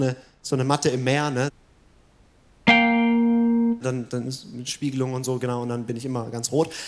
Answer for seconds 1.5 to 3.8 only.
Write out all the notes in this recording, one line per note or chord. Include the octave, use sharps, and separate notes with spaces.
A#3 F5 G5